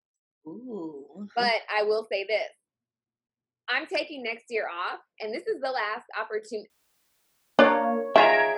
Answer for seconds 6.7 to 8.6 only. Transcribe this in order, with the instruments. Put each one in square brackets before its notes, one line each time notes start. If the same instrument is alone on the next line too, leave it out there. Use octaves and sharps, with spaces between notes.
[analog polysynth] A#3 [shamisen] D4 D5 [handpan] C#5
[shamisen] D#3 F4 [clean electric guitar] G#4 E5 [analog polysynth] A#5 G#6 D7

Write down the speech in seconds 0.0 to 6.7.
Ooh. But I will say this. I'm taking next year off, and this is the last opportunity.